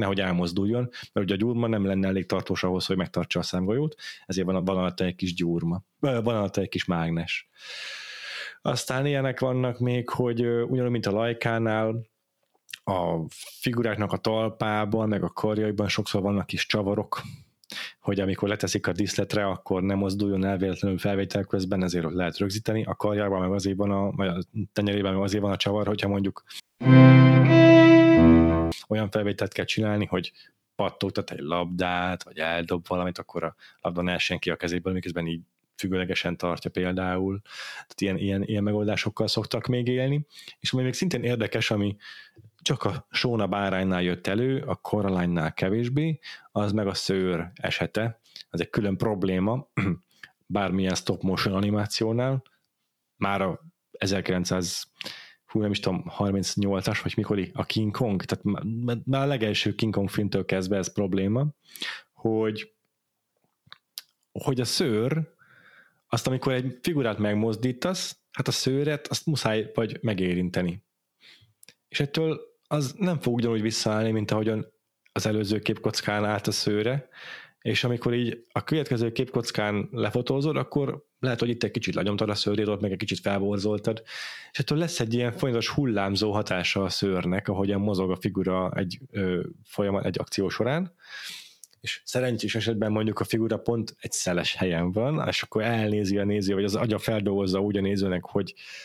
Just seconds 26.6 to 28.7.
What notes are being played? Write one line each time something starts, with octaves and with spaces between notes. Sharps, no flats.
C3 E3 C4
E4
E2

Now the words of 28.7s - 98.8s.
olyan felvételt kell csinálni, hogy pattogtat egy labdát, vagy eldob valamit, akkor a labda ne essen ki a kezéből, miközben így függőlegesen tartja például. Tehát ilyen, ilyen, ilyen megoldásokkal szoktak még élni. És ami még szintén érdekes, ami csak a Sóna báránynál jött elő, a Coraline-nál kevésbé, az meg a szőr esete. Ez egy külön probléma, bármilyen stop motion animációnál. Már a 1900 hú, nem is tudom, 38-as, vagy mikor a King Kong, tehát már a legelső King Kong filmtől kezdve ez probléma, hogy hogy a szőr, azt amikor egy figurát megmozdítasz, hát a szőret, azt muszáj vagy megérinteni. És ettől az nem fog ugyanúgy visszaállni, mint ahogyan az előző képkockán állt a szőre, és amikor így a következő képkockán lefotózod, akkor lehet, hogy itt egy kicsit lenyomtad a szőrét, ott meg egy kicsit felborzoltad, és ettől lesz egy ilyen folyamatos hullámzó hatása a szőrnek, ahogyan mozog a figura egy ö, folyamat, egy akció során, és szerencsés esetben mondjuk a figura pont egy szeles helyen van, és akkor elnézi a néző, vagy az agya feldolgozza úgy a nézőnek, hogy